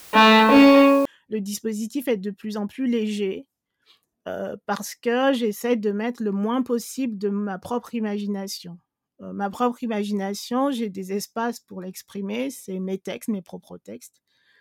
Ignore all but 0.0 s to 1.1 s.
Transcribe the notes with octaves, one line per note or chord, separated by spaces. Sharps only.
A3
C#4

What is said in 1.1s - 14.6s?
le dispositif est de plus en plus léger. Parce que j'essaie de mettre le moins possible de ma propre imagination. ma propre imagination, j'ai des espaces pour l'exprimer, c'est mes textes, mes propres textes.